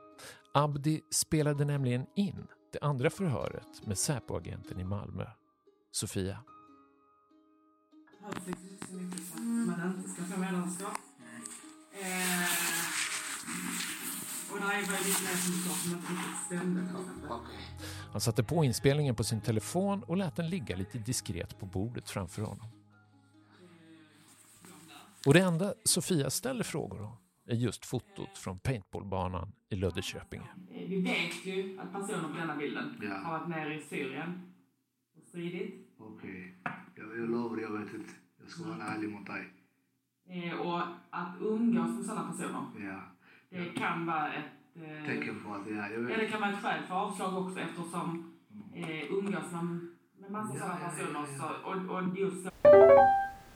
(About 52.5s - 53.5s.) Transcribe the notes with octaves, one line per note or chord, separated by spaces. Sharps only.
D5
G4
E5
C#5
G5